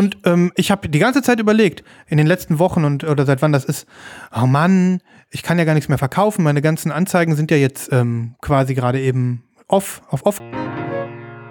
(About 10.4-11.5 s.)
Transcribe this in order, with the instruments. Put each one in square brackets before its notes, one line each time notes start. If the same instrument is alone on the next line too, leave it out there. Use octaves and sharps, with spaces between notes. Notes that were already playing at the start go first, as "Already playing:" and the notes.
Already playing: [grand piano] A#2
[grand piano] G#2 C3 [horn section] G#3 C4 D#4
[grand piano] A#2
D#3
A#2 C#3
[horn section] A#3 F4 A#4 C#5